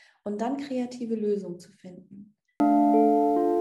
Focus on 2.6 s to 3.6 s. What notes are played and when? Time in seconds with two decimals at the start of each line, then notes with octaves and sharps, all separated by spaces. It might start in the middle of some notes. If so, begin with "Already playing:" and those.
Already playing: A3 D4 F5
2.94 A4
3.36 F4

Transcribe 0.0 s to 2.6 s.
Und dann kreative Lösungen zu finden.